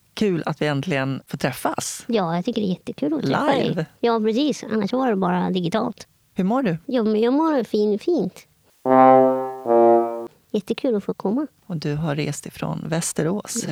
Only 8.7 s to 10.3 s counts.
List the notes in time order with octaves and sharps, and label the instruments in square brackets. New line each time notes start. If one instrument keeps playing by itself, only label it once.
[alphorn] C3
A#2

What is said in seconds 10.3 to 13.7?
Jättekul att få komma. Och du har rest ifrån Västerås, Ja.